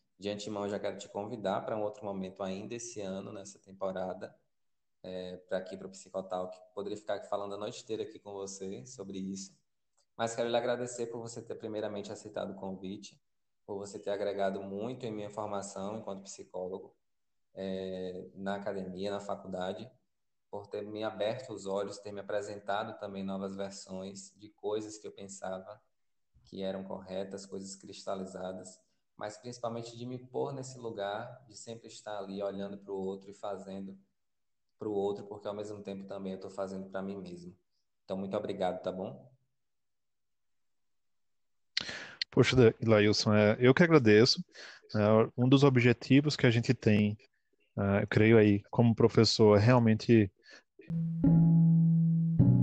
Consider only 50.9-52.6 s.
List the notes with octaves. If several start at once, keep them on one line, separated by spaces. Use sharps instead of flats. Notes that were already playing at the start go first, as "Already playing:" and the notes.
Already playing: E3
E3 C#4
B2 F#3 C#4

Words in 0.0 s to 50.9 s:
De antemão, já quero te convidar para um outro momento ainda esse ano, nessa temporada, é, para aqui, para o Psicotalk. Poderia ficar falando a noite inteira aqui com você sobre isso. Mas quero lhe agradecer por você ter primeiramente aceitado o convite, por você ter agregado muito em minha formação enquanto psicólogo, é, na academia, na faculdade, por ter me aberto os olhos, ter me apresentado também novas versões de coisas que eu pensava que eram corretas, coisas cristalizadas, mas principalmente de me pôr nesse lugar de sempre estar ali olhando para o outro e fazendo para o outro, porque ao mesmo tempo também eu estou fazendo para mim mesmo. Então, muito obrigado, tá bom? Poxa, Ilailson, é, eu que agradeço. É, um dos objetivos que a gente tem, é, eu creio aí, como professor, é realmente